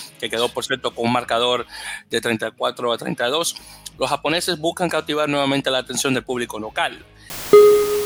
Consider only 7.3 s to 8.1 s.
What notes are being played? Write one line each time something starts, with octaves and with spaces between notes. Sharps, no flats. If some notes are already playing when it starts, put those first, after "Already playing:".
G#4